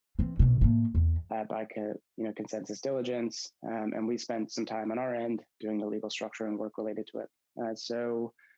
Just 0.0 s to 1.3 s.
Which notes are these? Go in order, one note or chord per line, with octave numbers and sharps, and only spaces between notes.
E3 C4
A#1 B2
A2 A#3
E2